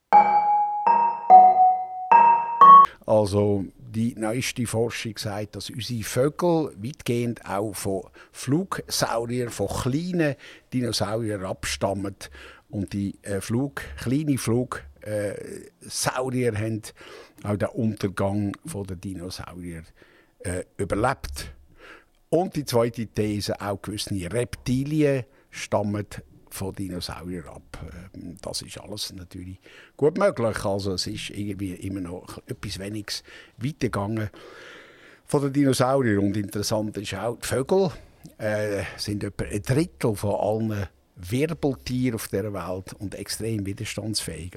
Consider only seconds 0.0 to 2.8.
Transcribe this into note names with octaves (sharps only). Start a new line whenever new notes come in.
G#5
A#5
F#5
A#5
C#6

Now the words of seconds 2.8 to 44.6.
Also die neueste Forschung sagt, dass unsere Vögel weitgehend auch von Flugsauriern, von kleinen Dinosauriern abstammen. Und die äh, Flug, kleine Flugsaurier äh, haben auch den Untergang der Dinosaurier äh, überlebt. Und die zweite These, auch gewisse Reptilien stammen von Dinosauriern ab. Ähm, Das ist alles natürlich gut möglich. Also es ist irgendwie immer noch etwas weniges weitergegangen von den Dinosauriern. Und interessant ist auch, die Vögel äh, sind etwa ein Drittel von allen Wirbeltieren auf der Welt und extrem widerstandsfähig.